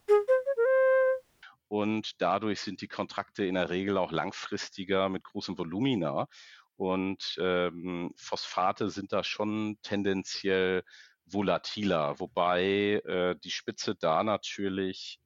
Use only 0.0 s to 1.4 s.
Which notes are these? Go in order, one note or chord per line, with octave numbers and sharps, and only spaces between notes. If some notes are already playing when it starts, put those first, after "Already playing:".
G#4
C5
C#5
A#4
C5